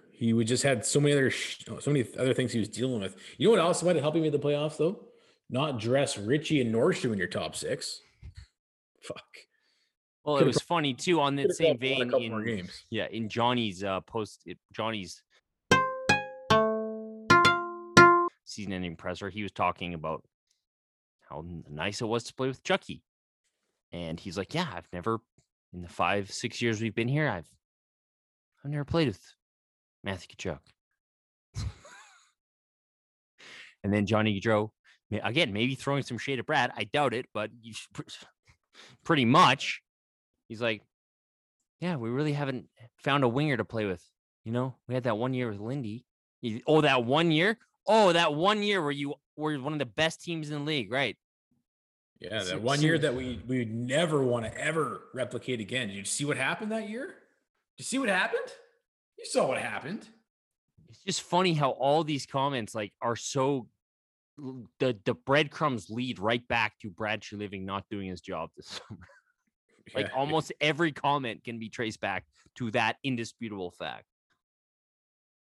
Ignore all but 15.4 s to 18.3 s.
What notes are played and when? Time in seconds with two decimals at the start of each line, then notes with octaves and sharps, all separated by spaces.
15.71 C5
16.09 G#5
16.50 A3
17.30 F4
17.45 F5
17.97 F4